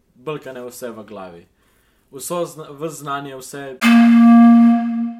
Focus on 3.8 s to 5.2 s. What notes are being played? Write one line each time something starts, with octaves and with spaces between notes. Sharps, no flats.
A#3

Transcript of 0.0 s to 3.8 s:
brkane vse v glavi. Vso zna, znanje, vse